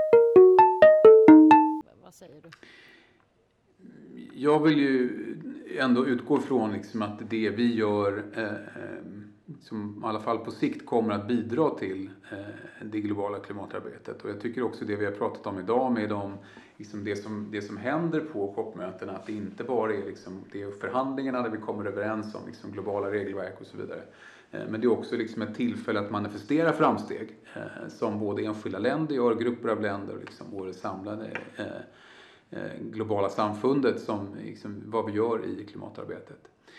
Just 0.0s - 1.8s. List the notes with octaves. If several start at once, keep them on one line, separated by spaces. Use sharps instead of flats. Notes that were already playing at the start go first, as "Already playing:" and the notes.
Already playing: D#5
A#4
F#4
A5
D#5
A4
D#4
A5